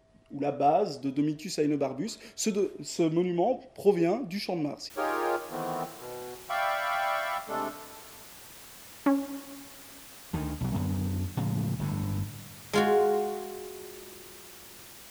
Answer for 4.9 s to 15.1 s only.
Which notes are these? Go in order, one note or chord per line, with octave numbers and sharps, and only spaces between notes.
D#4 F4 G4 G#4 A#4 C#5
D#3 E3 A3 B3 C4
B2
D5 E5 F5 G5 B5 C#6
C3 G#3 A3 D4 A4
C#4
D2 D#3
B1 F#3
F#2 D3 B3
A2 C#3 F3 G#3
G1 A2 D3
G#3 F4 F#4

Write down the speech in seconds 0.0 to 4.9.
ou la base de Domitius Aenobarbus. Ce monument provient du champ de Mars.